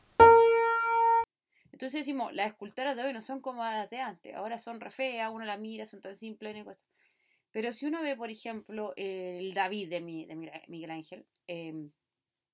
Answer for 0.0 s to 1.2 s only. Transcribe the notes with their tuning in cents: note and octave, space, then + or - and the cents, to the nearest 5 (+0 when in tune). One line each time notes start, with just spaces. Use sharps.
A#4 -25